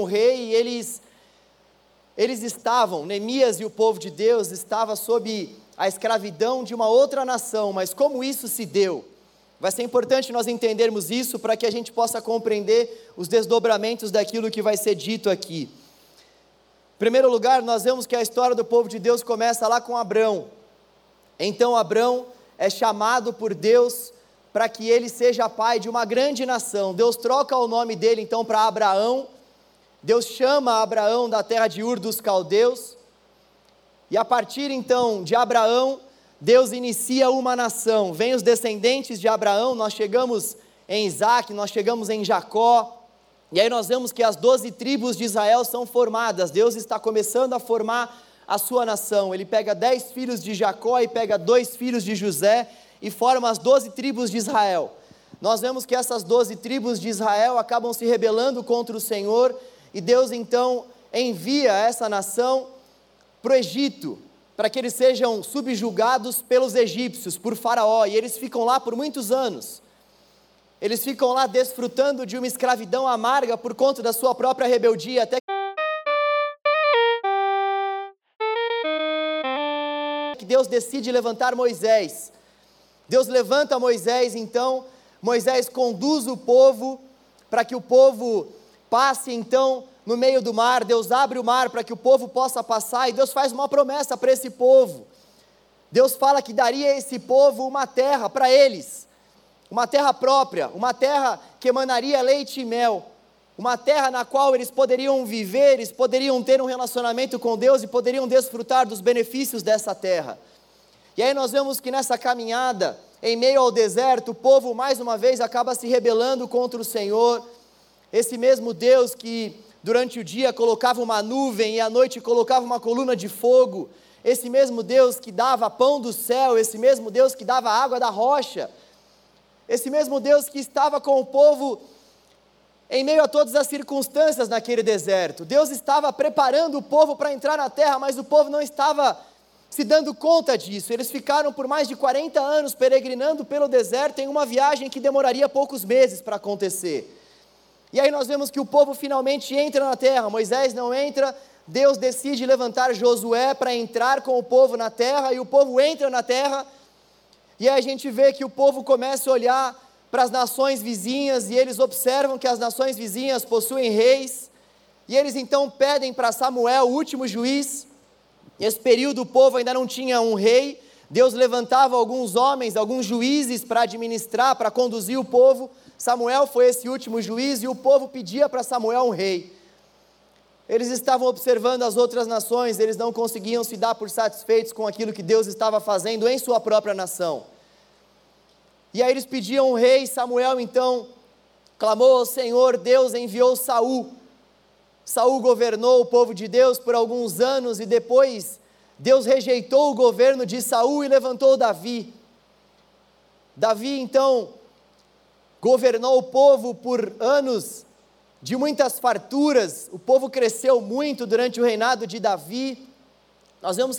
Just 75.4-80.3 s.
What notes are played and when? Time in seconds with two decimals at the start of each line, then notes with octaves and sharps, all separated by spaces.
75.49 G4
75.77 D#5
76.07 D5
76.65 D5
76.74 D#5
76.84 D5
76.94 A#4
77.24 G4
78.41 A4
78.56 A#4
78.70 A#4
78.84 D#4
78.99 D#4
79.44 C4
79.57 D4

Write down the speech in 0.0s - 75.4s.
rei e eles eles estavam, Neemias e o povo de Deus estava sob a escravidão de uma outra nação, mas como isso se deu? Vai ser importante nós entendermos isso para que a gente possa compreender os desdobramentos daquilo que vai ser dito aqui. Em primeiro lugar, nós vemos que a história do povo de Deus começa lá com Abrão. Então Abrão é chamado por Deus para que ele seja pai de uma grande nação. Deus troca o nome dele então para Abraão. Deus chama Abraão da terra de Ur dos Caldeus. E a partir então de Abraão, Deus inicia uma nação. Vem os descendentes de Abraão, nós chegamos em Isaac, nós chegamos em Jacó. E aí nós vemos que as doze tribos de Israel são formadas. Deus está começando a formar a sua nação. Ele pega dez filhos de Jacó e pega dois filhos de José e formam as doze tribos de Israel. Nós vemos que essas doze tribos de Israel acabam se rebelando contra o Senhor, e Deus então envia essa nação para o Egito, para que eles sejam subjugados pelos egípcios, por Faraó, e eles ficam lá por muitos anos. Eles ficam lá desfrutando de uma escravidão amarga por conta da sua própria rebeldia, até